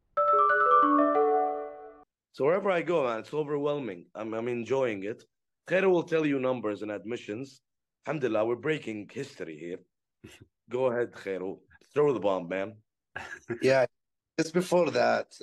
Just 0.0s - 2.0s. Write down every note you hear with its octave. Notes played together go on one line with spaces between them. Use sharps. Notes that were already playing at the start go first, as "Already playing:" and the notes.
D5 E6
E6
G#4
D6
D5 F#6
E6
B4
D6
D4 C#6
D5 E5
A4 F#5